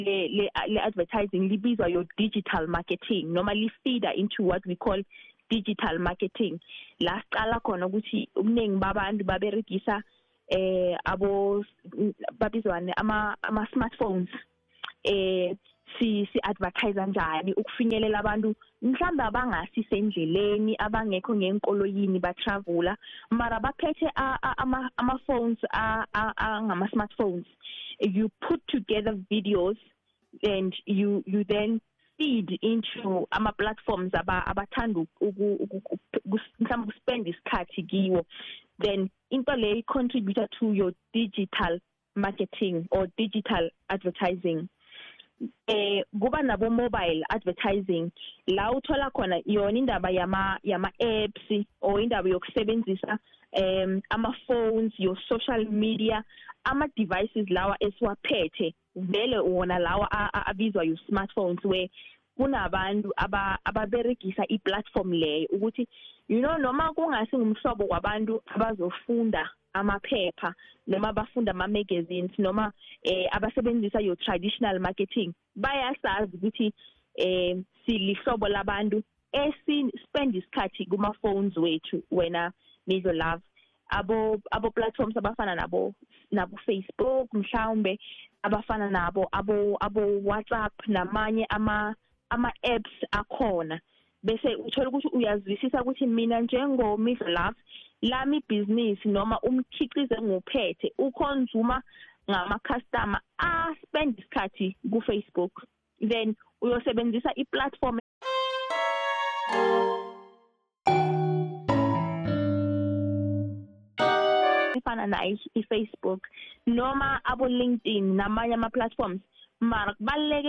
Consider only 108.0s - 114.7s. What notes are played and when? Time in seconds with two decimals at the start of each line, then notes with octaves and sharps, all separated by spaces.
108.23 C5
108.70 C#5 E5 A#5
109.49 G3 A#3 G#4 A5 C6
110.87 D#3 F#4 G5
111.69 A2 A3 C#4 C#5 A#5 B5
111.95 E3
112.25 G#2 D4
113.99 D#4 G4 F#5
114.41 F4 C#5 D5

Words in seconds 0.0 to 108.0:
le le advertising libizwa your digital marketing noma li feeder into what we call digital marketing. La siqala khona ukuthi ubuningi babantu baberegisa eh abo babizwane ama ama smartphones eh si si advertise kanjani ukufinyelela abantu mhlawumbe abangasisendleleni abangekho ngenkoloyini ba traveler mara baphethe ama ama phones angama smartphones. You put together videos and you you then feed into ama platforms aba abathanda mhlawumbe ukuspend isikhathi kiwo then into le contributor to your digital marketing or digital advertising. Eh kuba nabo mobile advertising la uthola khona yona indaba yama yama apps or indaba yokusebenzisa um ama phones your social media ama devices lawa esiwaphethe vele wona lawa abizwa you smartphones where kunabantu ababeregisa iplatform leyo ukuthi you know noma kungasi ngumhlobo kwabantu abazofunda amaphepha noma bafunda ama magazines noma eh abasebenzisa your traditional marketing bayasazi ukuthi eh silihlobo labantu esi spend isikhathi kuma phones wethu wena nizo love. Abo abo platforms abafana nabo nabo Facebook mhlawumbe abafana nabo abo abo WhatsApp namanye ama ama apps akhona. Bese uthola ukuthi uyazwisisa ukuthi mina njengo Miss Love lami business noma umkhiqizo enguphethe ukhonzuma ngama customer a spend isikhathi ku Facebook then uyosebenzisa i-platform